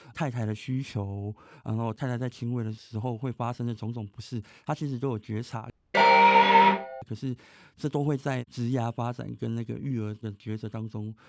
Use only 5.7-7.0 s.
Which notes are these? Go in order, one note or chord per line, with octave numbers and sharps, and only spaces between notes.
G3 A#4 C5 E5 G5